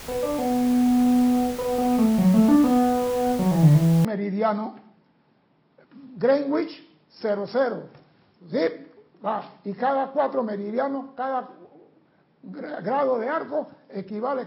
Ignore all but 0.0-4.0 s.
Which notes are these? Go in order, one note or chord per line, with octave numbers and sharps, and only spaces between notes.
B3
D4
B3
B3
B3
A3
F#3
A3
D4
B3
F#3
E3
D3
E3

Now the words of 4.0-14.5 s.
meridianos. Greenwich, 00. ¿Sí? Y cada cuatro meridianos, cada grado de arco equivale